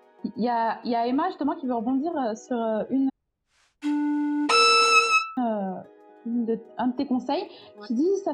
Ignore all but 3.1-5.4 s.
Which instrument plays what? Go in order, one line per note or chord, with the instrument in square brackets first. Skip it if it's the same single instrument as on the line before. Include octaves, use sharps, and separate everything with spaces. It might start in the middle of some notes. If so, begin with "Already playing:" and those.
[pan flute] D4
[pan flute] A#4 [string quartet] E6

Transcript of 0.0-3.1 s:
Il y a, il y a Emma justement qui veut rebondir euh, sur euh, une,